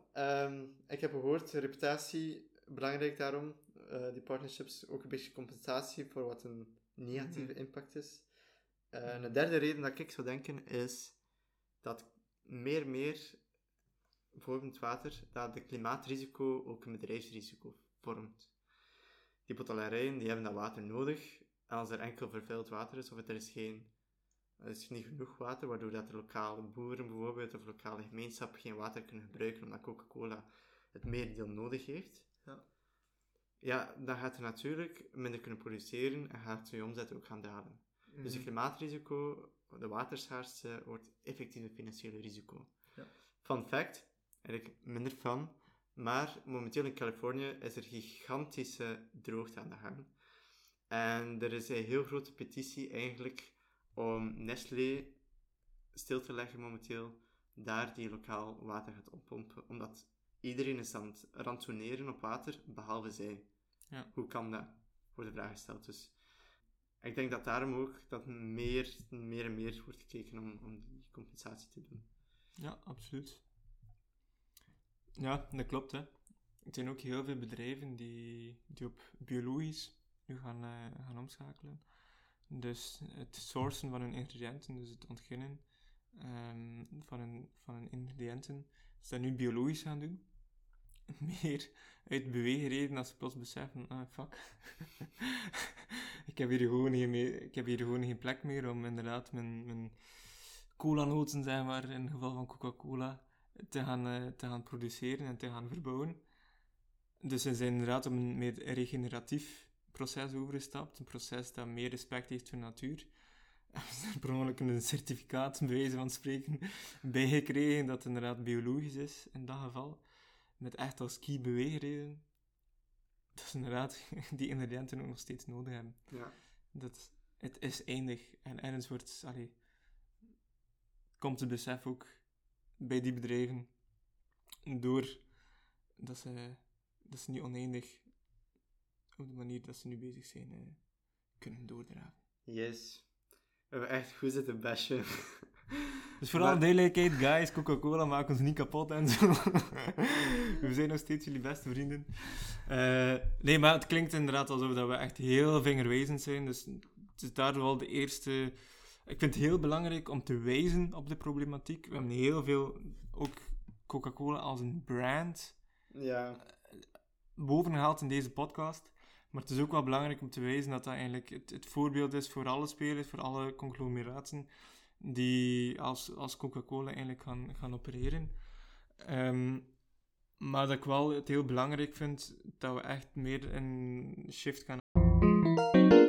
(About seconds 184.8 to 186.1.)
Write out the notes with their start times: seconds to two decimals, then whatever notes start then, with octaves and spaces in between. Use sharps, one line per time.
184.96 A#1 F2 E3
185.22 F3 G#3
185.43 E3 E4
185.57 A#4 F5
185.74 F#3 C4 D#4
185.91 A#3 B3 D4 F4 G#4 A#4